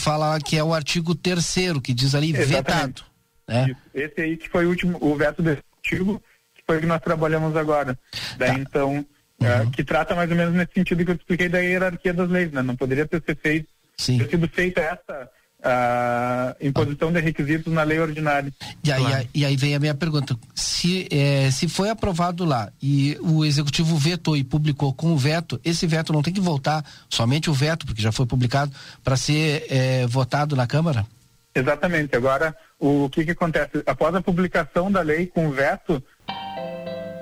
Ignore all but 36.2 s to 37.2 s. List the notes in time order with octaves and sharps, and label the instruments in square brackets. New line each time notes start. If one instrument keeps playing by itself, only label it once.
[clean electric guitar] G2 G5 A#5
F3 C5 E5
G2 C5 E5